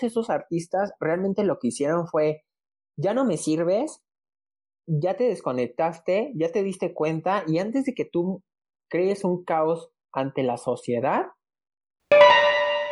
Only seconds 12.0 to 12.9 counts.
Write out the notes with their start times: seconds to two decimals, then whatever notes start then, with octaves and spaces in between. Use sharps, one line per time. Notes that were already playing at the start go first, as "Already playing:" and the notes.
12.12 D5
12.21 B5
12.30 A#5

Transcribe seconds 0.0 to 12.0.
esos artistas realmente lo que hicieron fue, ya no me sirves, ya te desconectaste, ya te diste cuenta y antes de que tú crees un caos ante la sociedad,